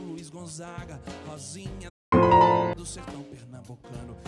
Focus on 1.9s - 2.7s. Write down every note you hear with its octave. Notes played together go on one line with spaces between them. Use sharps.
A2 F3 C6
B5
A#5
A5 B5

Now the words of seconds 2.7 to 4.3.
do sertão pernambucano,